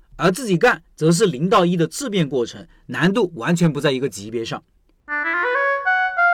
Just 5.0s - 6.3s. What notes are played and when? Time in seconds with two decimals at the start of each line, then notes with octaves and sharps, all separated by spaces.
5.09 D4
5.24 E4
5.34 F4
5.44 B4
5.55 C#5
5.86 F#5
6.17 F5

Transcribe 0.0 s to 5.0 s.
而自己干则是零到一的质变过程，难度完全不在一个级别上。